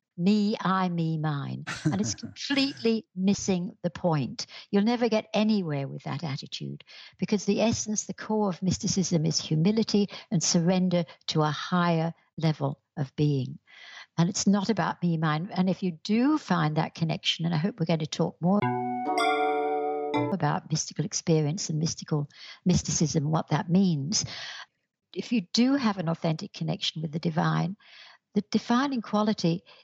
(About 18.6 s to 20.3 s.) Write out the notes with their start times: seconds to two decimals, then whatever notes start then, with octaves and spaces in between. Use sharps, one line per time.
18.62 B2 F#5
19.05 D3 D#4 F#4
19.18 F5 C#6 D6
20.14 B1 D4 E4 A5